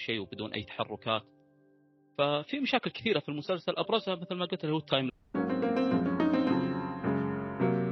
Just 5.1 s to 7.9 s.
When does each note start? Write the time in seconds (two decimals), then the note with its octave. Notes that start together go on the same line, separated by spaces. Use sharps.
5.34 G#2 F#3 A#3 C#4
5.49 C4
5.62 A#3
5.76 C4
5.91 F#2 F3 G#3 C4
6.06 C#4
6.20 D#4
6.33 C4
6.47 F2 C#3 F#3 C4
7.04 F#2 C#3 G#3
7.60 C3 F#3 A#3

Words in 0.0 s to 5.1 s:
شيء وبدون أي تحركات. ففي مشاكل كثيرة في المسلسل أبرزها مثل ما قلت اللي هو ال